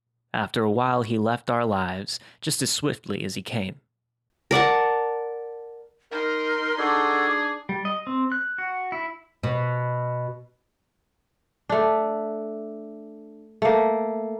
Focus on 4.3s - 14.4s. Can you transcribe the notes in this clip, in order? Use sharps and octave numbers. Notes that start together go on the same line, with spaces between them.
A#4 D5 F#5 A5
D#4 A#4 C6
D4 F#4 G#4 A4 D6
G3
D#5
C4
F#6
F#4
E4
B2
A3 D4
A3 A#3